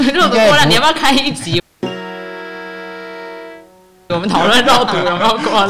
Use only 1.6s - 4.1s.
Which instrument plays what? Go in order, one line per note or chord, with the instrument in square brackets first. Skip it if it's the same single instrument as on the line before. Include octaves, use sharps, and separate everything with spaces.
[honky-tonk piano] F#3 F7 [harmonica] E4 A#4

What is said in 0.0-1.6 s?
肉毒过量，你要不要开一集？